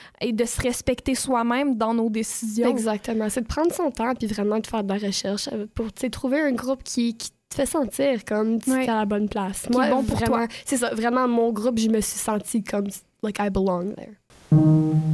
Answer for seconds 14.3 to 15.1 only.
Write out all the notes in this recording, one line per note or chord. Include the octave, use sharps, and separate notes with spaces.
D#3